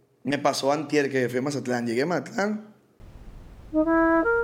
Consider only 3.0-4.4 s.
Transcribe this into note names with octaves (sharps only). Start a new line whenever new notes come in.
D#4
E4
A#4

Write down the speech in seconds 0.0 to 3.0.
me pasó antier que fui a Mazatlán. Llegué a Mazatlán,